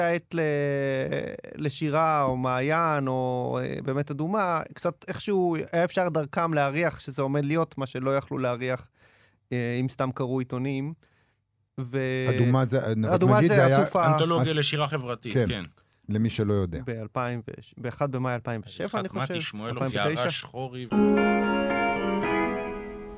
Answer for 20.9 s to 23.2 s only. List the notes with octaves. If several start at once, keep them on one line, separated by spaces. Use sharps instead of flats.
G#3 C#4
F4 A#4
C#4
F4 A#4
G3
B3 E4 G#4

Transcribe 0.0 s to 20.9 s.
העת ל... לשירה, או מעיין, או אה, באמת אדומה, קצת איכשהו היה אפשר דרכם להריח שזה עומד להיות, מה שלא יכלו להריח אה, אם סתם קראו עיתונים. ו... אדומה זה, אדומה נגיד, זה זה היה, אסופה אנתולוגיה אז- לשירה חברתית, כן. כן. למי שלא יודע. ב-1 במאי 2007, אני חושב. מתי שמואלוב, 2009. יערה שחורי